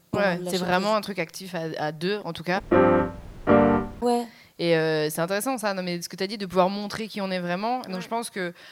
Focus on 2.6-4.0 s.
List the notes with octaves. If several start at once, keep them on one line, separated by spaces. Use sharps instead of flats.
G2 F3 C4 G4
G2 D3 G3 A#3 D4